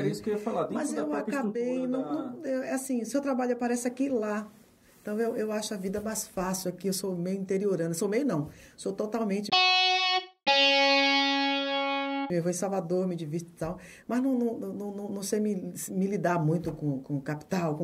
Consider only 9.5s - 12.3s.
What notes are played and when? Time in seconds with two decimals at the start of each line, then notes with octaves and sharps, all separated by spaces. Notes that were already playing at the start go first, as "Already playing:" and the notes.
9.53 F#4
10.48 C#4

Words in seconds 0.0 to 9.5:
Era isso que eu ia falar, Mas eu acabei. Não, da- não- é assim, seu trabalho aparece aqui e lá. Então eu, eu acho a vida mais fácil aqui. Eu sou meio interiorana. Sou meio não. Sou totalmente.